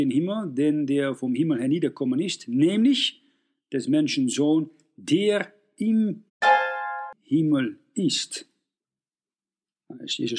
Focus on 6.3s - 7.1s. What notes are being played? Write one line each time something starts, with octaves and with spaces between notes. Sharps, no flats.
C5 F5 G#5 A5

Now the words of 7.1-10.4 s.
Himmel ist. Jesus